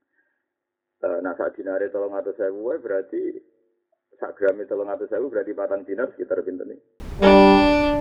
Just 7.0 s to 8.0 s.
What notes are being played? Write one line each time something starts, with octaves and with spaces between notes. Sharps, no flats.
G3 D4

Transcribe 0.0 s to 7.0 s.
Nah saat dinar itu tolong atau sewu berarti sak itu tolong atau sewu berarti patang dinar sekitar pinter nih.